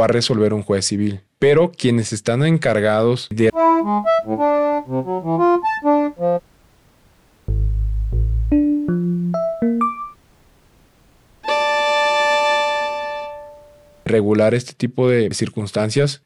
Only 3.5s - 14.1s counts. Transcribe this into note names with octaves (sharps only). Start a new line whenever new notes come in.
E4
G#3
E5
A2
D4
C3
F#3
E3
F4
A5
D4
F3
G#1
A1
D4
F3
E5
A#3
D6
D5 A5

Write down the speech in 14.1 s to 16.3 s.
regular este tipo de circunstancias,